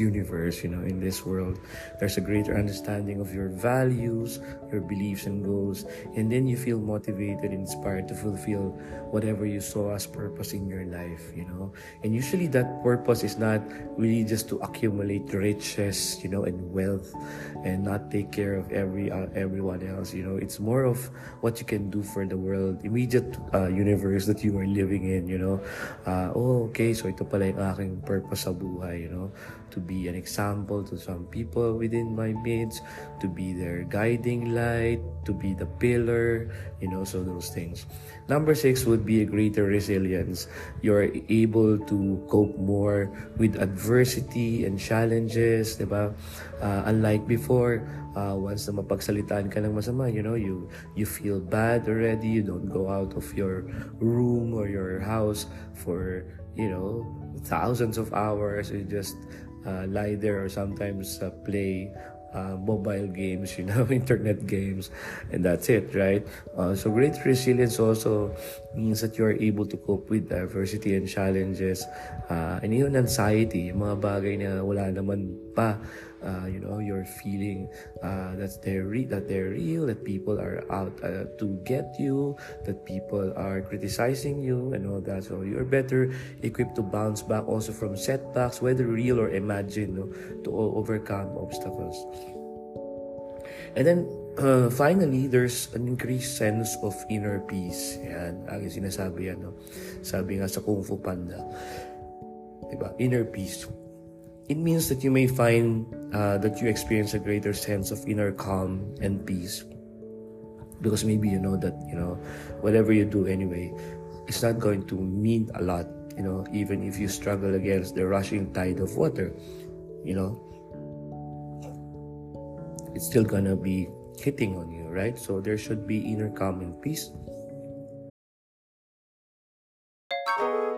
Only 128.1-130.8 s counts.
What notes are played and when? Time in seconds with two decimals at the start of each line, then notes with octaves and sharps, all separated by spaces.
130.11 C#5 F5
130.26 A#5 C#6 E6 G6 C#7
130.38 B3 G#4 D#5 C#6
130.51 A4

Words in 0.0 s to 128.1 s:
universe, you know, in this world. There's a greater understanding of your values, your beliefs and goals, and then you feel motivated, inspired to fulfill whatever you saw as purpose in your life, you know. And usually, that purpose is not really just to accumulate riches, you know, and wealth, and not take care of every uh, everyone else. You know, it's more of what you can do for the world, immediate uh, universe that you are living in, you know. Uh, oh, okay, so ito pala yung aking purpose sa buhay, you know. To be an example to some people within my midst, to be their guiding light, to be the pillar, you know, so those things. Number six would be a greater resilience. You're able to cope more with adversity and challenges, diba? Uh, unlike before, uh, once na mapagsalitaan ka ng masama, you know, you, you feel bad already, you don't go out of your room or your house for, you know, thousands of hours, you just uh, lie there or sometimes uh, play uh, mobile games, you know, internet games, and that's it, right? Uh, so great resilience also means that you are able to cope with adversity and challenges. Uh, and even anxiety, mga bagay na wala naman pa uh, you know you're feeling uh, that they're re- that they're real that people are out uh, to get you that people are criticizing you and all that so you're better equipped to bounce back also from setbacks whether real or imagined to overcome obstacles and then uh, finally, there's an increased sense of inner peace. Yan, ang sinasabi yan, no? Sabi nga sa Kung Fu Panda. Diba? Inner peace it means that you may find uh, that you experience a greater sense of inner calm and peace. Because maybe you know that you know whatever you do anyway it's not going to mean a lot you know even if you struggle against the rushing tide of water you know. It's still gonna be hitting on you right? So there should be inner calm and peace.